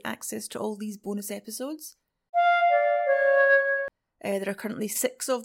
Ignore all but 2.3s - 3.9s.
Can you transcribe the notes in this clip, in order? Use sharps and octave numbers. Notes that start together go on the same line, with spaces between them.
F5
D5
C#5